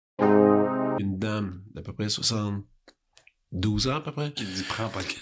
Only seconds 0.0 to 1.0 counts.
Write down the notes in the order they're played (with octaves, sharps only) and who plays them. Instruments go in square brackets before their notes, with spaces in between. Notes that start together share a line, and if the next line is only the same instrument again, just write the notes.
[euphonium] G#2 [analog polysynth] C3 G#3 C4 D#4